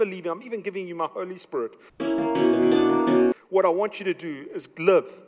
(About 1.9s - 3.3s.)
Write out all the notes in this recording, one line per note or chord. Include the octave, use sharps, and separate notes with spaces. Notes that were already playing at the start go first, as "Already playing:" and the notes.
A#3 C#4 E4
A#3
B2 C#4 E4
B2
E4
A#3 B3 D4
A#3
B2 C#4